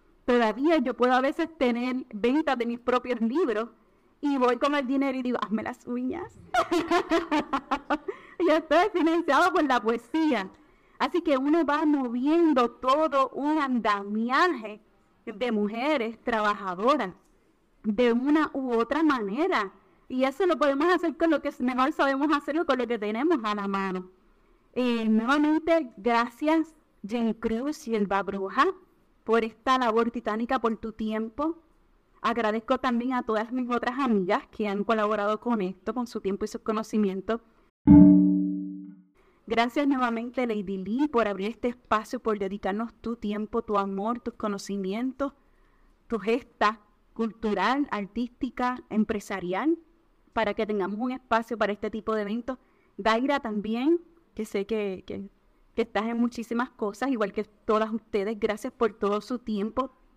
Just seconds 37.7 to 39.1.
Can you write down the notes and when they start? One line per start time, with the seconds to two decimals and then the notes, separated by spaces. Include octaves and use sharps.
37.87 F#3 G#3 D4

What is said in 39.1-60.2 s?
Gracias nuevamente, Lady Lee, por abrir este espacio, por dedicarnos tu tiempo, tu amor, tus conocimientos, tu gesta cultural, artística, empresarial, para que tengamos un espacio para este tipo de eventos. Daira también, que sé que, que, estás en muchísimas cosas, igual que todas ustedes, gracias por todo su tiempo.